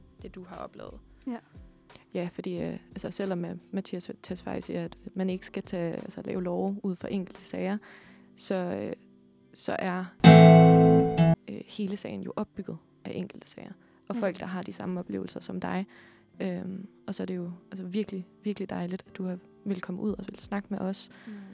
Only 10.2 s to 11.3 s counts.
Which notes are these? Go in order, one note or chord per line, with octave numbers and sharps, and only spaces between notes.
A2 E3 A3 C4 F#5
E3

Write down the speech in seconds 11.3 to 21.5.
øh, hele sagen jo opbygget af enkelte sager. Og Ja. folk, der har de samme oplevelser som dig. Øhm, og så er det jo altså, virkelig, virkelig dejligt, at du har vil komme ud og vil snakke med os Mm.